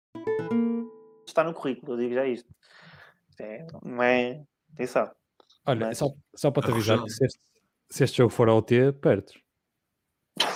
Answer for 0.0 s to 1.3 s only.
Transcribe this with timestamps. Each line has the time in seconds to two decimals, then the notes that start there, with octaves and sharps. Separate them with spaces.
0.15 E4
0.27 A4
0.39 E3
0.51 A#3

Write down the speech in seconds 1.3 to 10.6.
estar no currículo, eu digo já isto. É, não é. Atenção. Olha, é? só, só para te avisar se este, se este jogo for ao T, perdes.